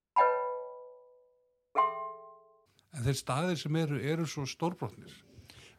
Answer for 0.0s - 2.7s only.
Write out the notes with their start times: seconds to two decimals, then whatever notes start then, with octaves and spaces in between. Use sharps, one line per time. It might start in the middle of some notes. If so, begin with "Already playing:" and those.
0.16 B4 C#5 D#5 G5 A5 B5
1.75 G#4 A4 E5 G5 C6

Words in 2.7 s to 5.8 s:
en þeir staðir sem eru, eru svo stórbrotnir